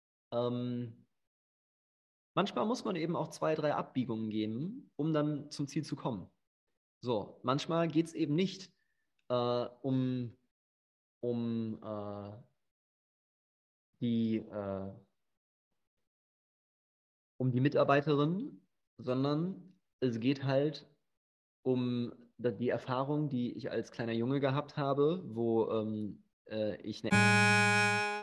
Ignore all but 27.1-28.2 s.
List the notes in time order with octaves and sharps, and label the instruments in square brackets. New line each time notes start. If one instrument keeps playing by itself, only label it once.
[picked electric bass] A2 G3 [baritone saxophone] G#3